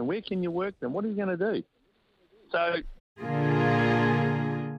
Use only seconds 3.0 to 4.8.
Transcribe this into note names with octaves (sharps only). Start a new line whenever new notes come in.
A#2 D3 A#3 F4 G#4